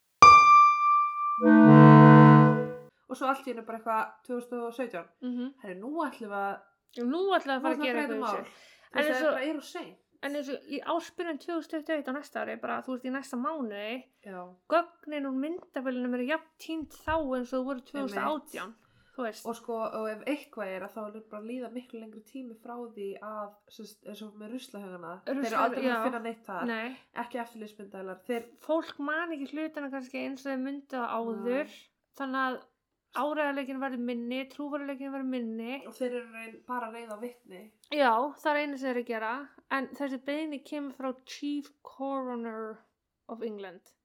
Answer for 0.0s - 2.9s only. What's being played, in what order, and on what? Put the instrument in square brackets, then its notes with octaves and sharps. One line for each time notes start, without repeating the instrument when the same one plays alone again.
[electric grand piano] D6
[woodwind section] A3 D#4 B4
[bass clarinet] D3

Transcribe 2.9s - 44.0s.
og svo allt í hennu bara eitthvað 2017 mm herri, nú ætlum við að Nú ætlaði að fara að gera eitthvað En eins og- En eins og í áspyrjun 2021 á næsta ári, bara þú veist í næsta mánuði, já, gögnin úr myndafélunum eru jafn tínt þá eins og þú voru 2018. Þú veist. og sko, og ef eitthvað er að þá er bara líða miklu lengri tími frá því að, eins og með ruslahögana þeir eru aldrei já. að finna neitt þar. Nei, ekki eftirlýsmyndaðilar þeir, fólk man ekki hlutana kannski eins og myndi á áður, þannig að áræðarleikin verður minni, trúvaruleikin verður minni. og þeir eru reyn, bara að reyða á vitni Já, það er einu sem þeir eru að gera, en þessi beini kemur frá Chief Coroner of England.